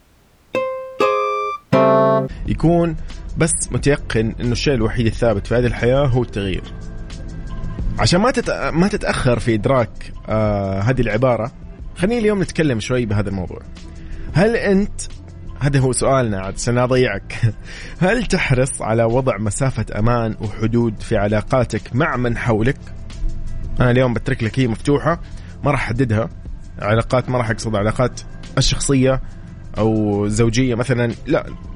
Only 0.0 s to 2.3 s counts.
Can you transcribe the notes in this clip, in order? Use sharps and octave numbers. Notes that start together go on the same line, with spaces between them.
C5
G#4 C5 D#5 D6
C#3 G3 A3 C4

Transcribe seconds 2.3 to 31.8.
يكون بس متيقن إنه الشيء الوحيد الثابت في هذه الحياة هو التغيير. عشان ما تت... ما تتأخر في إدراك آه هذه العبارة خليني اليوم نتكلم شوي بهذا الموضوع. هل أنت هذا هو سؤالنا عاد عشان اضيعك هل تحرص على وضع مسافة أمان وحدود في علاقاتك مع من حولك؟ أنا اليوم بترك لك هي مفتوحة ما راح أحددها. علاقات ما راح أقصد علاقات الشخصية أو زوجية مثلا لا